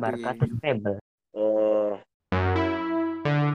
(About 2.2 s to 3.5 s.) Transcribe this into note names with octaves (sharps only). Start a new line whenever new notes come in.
F#2
E4
D3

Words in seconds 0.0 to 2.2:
Barca terus treble Oh,